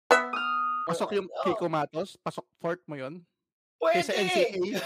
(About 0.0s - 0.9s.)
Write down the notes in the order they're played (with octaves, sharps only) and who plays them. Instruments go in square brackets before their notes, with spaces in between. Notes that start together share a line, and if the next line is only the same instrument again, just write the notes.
[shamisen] B3 E5
[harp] D#6 F6